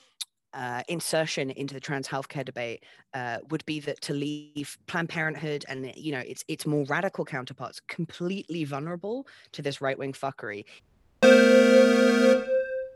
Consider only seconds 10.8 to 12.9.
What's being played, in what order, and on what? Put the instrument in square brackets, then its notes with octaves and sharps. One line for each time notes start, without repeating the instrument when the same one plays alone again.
[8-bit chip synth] A3 B3 A#4 [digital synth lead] C5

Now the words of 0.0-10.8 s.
uh, insertion into the trans healthcare debate uh, would be that to leave Planned Parenthood and you know its its more radical counterparts completely vulnerable to this right wing fuckery,